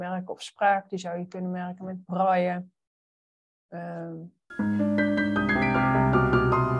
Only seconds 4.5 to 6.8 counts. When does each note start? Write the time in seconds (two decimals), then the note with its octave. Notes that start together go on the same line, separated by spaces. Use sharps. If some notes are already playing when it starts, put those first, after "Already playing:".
Already playing: F6 G#6
4.59 G#2
4.79 D4
4.98 D4 G6 B6
5.17 G#2 G6 B6
5.36 C2 D#6 G6
5.49 G#6 C7
5.55 C3
5.62 B6 D7
5.74 C3 D6 F6
5.95 C2
6.13 B2 D6 F6
6.33 B2 D6 F6
6.52 C2 C6 D#6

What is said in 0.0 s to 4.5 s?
merken op spraak, die zou je kunnen merken met braaien. Ehm,